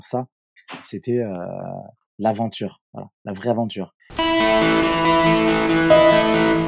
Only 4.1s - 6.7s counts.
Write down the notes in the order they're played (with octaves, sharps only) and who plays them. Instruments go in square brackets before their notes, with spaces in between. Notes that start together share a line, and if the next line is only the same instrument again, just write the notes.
[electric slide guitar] E4
A3
E3
E3
E4
A3
E3
E3
[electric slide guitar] E4 [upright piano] D#5
[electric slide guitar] A3
E3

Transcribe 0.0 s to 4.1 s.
ça, c'était euh, l'aventure, voilà, la vraie aventure.